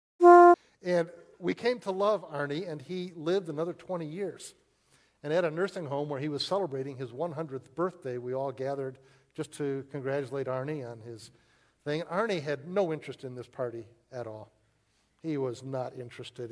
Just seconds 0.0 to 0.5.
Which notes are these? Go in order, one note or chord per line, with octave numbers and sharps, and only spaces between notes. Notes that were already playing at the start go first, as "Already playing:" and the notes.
F4